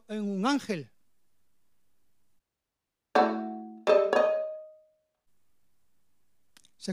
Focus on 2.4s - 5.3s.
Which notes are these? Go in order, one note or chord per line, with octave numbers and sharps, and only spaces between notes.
A3 E4 F#4
G3 A4 D#5
C#5 D#5